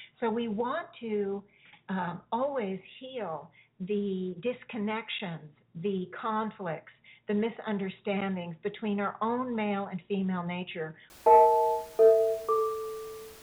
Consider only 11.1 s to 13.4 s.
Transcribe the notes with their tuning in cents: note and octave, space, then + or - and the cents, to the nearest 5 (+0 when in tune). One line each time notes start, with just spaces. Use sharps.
A#4 +0 E5 -45 A5 -15
A4 +30 E5 +0
A4 +0 D6 +0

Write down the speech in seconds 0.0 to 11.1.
So we want to um, always heal the disconnections, the conflicts, the misunderstandings between our own male and female nature